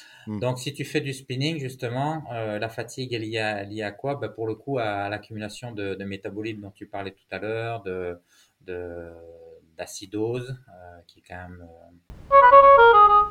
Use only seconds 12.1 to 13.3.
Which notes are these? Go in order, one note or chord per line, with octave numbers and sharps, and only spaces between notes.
C#5
B4
C#5
C#5
A#4
G#4
G#4